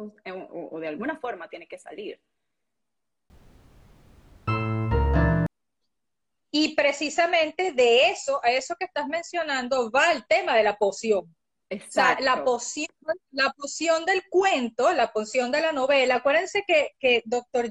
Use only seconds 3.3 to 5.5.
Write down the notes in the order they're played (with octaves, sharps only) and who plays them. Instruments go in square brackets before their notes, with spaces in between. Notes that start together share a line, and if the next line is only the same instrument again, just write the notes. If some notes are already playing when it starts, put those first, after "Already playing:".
[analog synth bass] A2 [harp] C6 E6
[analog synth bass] C#2 [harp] A#4
[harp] A#2 E3 D4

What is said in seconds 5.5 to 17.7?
Y precisamente de eso, a eso que estás mencionando, va el tema de la poción. O sea, la poción, la poción del cuento, la poción de la novela, acuérdense que, que Dr.